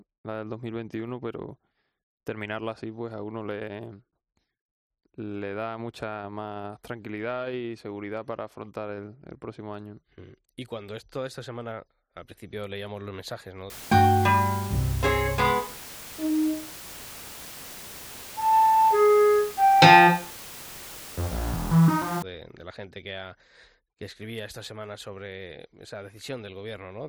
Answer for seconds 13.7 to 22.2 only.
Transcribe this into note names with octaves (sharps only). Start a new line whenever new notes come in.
G2 A3 F#4 G5
G3
G1 C2 C3
C4 G#4 C#5
G#3 B3
D#4
A5
G#4
G5
F3
F2
A#1
E1
E3
D#4
F3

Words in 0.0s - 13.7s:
la del 2021, pero terminarla así, pues a uno le, le da mucha más tranquilidad y seguridad para afrontar el, próximo año. Mm. Y cuando esto esta semana, al principio leíamos los mensajes ¿no?